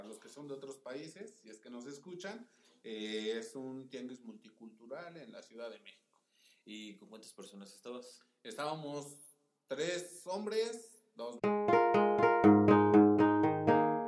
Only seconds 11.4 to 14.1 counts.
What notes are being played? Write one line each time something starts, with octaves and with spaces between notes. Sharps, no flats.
G#3
F4 A#4
G#3
F4 A#4
G#2
G#3 D#4
G#2
G#3 D#4
D#3
A#3 D#4 G#4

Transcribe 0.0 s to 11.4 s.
los que son de otros países, si es que nos escuchan, eh, es un tianguis multicultural en la Ciudad de México. ¿Y con cuántas personas estabas? Estábamos tres hombres, dos